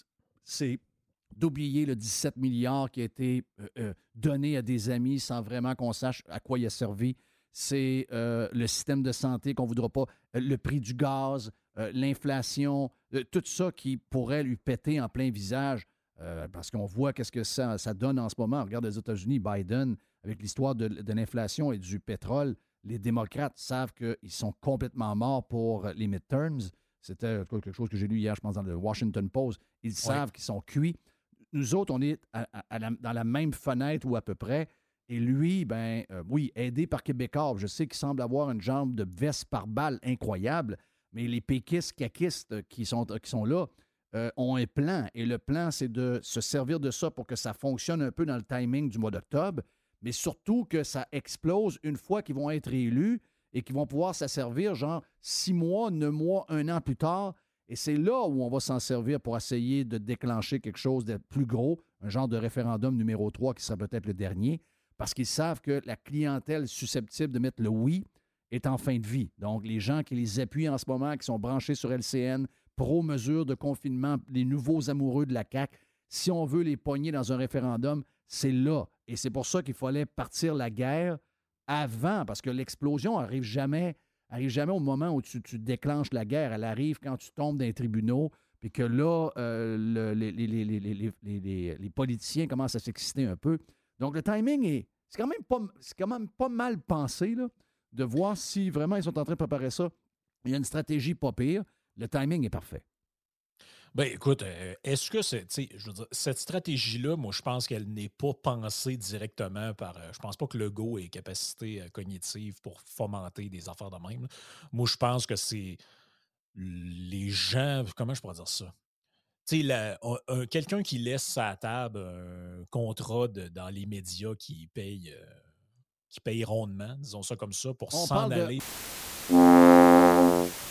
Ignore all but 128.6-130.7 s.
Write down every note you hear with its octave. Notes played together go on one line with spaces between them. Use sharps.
F2 C4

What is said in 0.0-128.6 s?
c'est d'oublier le 17 milliards qui a été euh, euh, donné à des amis sans vraiment qu'on sache à quoi il a servi. C'est euh, le système de santé qu'on ne voudra pas, le prix du gaz, l'inflation, tout ça qui pourrait lui péter en plein visage. Euh, parce qu'on voit qu'est-ce que ça, donne en ce moment. Regarde les États-Unis, Biden, avec l'histoire de, l'inflation et du pétrole, les démocrates savent qu'ils sont complètement morts pour les midterms. C'était quelque chose que j'ai lu hier, je pense, dans le Washington Post. Ils savent qu'ils sont cuits. Nous autres, on est dans la même fenêtre ou à peu près. Et lui, ben euh, oui, aidé par Québécois. Je sais qu'il semble avoir une jambe de veste par balle incroyable, mais les péquistes, caquistes qui sont, qui sont là, euh, ont un plan. Et le plan, c'est de se servir de ça pour que ça fonctionne un peu dans le timing du mois d'octobre, mais surtout que ça explose une fois qu'ils vont être élus et qu'ils vont pouvoir s'en servir, genre six mois, neuf mois, un an plus tard. Et c'est là où on va s'en servir pour essayer de déclencher quelque chose de plus gros, un genre de référendum numéro 3 qui sera peut-être le dernier, parce qu'ils savent que la clientèle susceptible de mettre le oui est en fin de vie. Donc, les gens qui les appuient en ce moment, qui sont branchés sur LCN, pro-mesures de confinement, les nouveaux amoureux de la CAQ, si on veut les pogner dans un référendum, c'est là. Et c'est pour ça qu'il fallait partir la guerre avant, parce que l'explosion arrive jamais, arrive jamais au moment où tu, déclenches la guerre. Elle arrive quand tu tombes dans les tribunaux, puis que là, euh, les, politiciens commencent à s'exciter un peu. Donc, le timing est. C'est quand, même pas, quand même pas mal pensé, là, de voir si vraiment ils sont en train de préparer ça. Il y a une stratégie pas pire. Le timing est parfait. Ben écoute, euh, est-ce que c'est, je veux dire, cette stratégie-là, moi, je pense qu'elle n'est pas pensée directement par. Euh, je pense pas que le go ait capacité euh, cognitive pour fomenter des affaires de même. Moi, je pense que c'est les gens. Comment je pourrais dire ça? Tu sais, quelqu'un qui laisse sa table un contrat dans les médias qui paye. Qui paye rondement, disons ça comme ça, pour s'en aller.